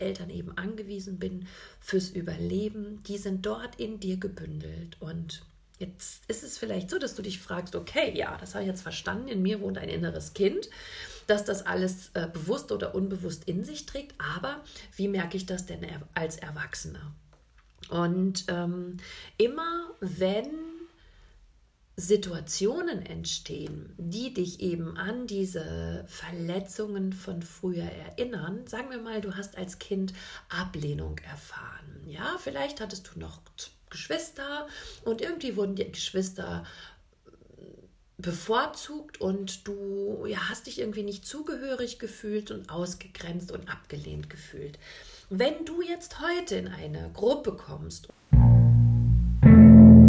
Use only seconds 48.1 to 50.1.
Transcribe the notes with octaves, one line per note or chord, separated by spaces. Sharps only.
A#1
E1 A3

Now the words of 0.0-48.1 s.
Eltern eben angewiesen bin fürs Überleben, die sind dort in dir gebündelt und Jetzt ist es vielleicht so, dass du dich fragst, okay, ja, das habe ich jetzt verstanden, in mir wohnt ein inneres Kind, dass das alles äh, bewusst oder unbewusst in sich trägt, aber wie merke ich das denn als Erwachsener? Und ähm, immer wenn Situationen entstehen, die dich eben an diese Verletzungen von früher erinnern. Sagen wir mal, du hast als Kind Ablehnung erfahren. Ja, vielleicht hattest du noch Geschwister und irgendwie wurden die Geschwister bevorzugt und du ja, hast dich irgendwie nicht zugehörig gefühlt und ausgegrenzt und abgelehnt gefühlt. Wenn du jetzt heute in eine Gruppe kommst